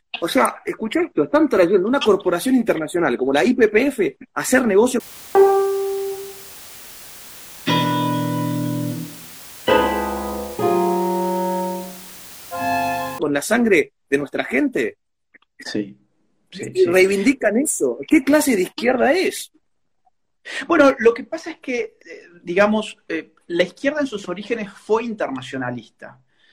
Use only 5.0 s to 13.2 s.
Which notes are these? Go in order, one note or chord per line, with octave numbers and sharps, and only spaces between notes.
G4
B2 E3 D4 A#4 B4
C#2 C4 E4 G#4 B4 C5 A5
F#3 F4 G4 G#4
G1 C4 C5 F5 G#5 A5